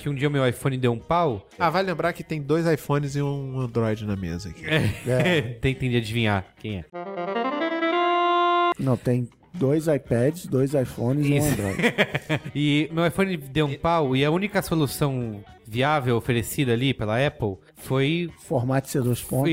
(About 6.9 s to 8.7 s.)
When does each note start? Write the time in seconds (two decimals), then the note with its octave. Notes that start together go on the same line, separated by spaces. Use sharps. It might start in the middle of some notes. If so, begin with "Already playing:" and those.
6.94 F3
7.05 G3
7.17 F3
7.27 G3
7.35 A#3
7.44 C4
7.51 D4
7.60 E4
7.71 E4
7.82 E4
7.92 F4